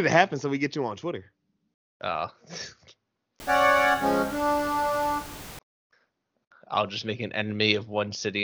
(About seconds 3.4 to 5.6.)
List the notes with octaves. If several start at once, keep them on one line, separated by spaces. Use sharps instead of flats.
C#4 C#5 D5 F#5
F3 G#3 C#4
D4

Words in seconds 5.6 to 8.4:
I'll just make an enemy of one city